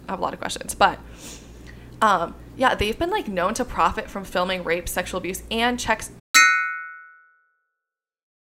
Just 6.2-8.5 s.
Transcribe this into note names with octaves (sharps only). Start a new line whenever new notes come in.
E6 F#6 A#6 C7 C#7 D#7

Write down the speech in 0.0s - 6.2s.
I have a lot of questions, but um, yeah, they've been like known to profit from filming rape, sexual abuse, and checks